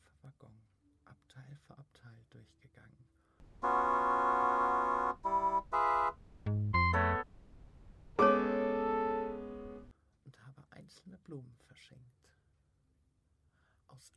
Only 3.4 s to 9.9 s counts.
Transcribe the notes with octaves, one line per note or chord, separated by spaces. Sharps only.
B3 C#4 F4 F#4
G3 E4
F4 G#4 B4 E5
G#2
F2 C6
A3 B3 A4 C#5
G#3 B3 C#4 G#4 A4 C#5 D6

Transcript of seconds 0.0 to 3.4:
für Waggon, Abteil für Abteil durchgegangen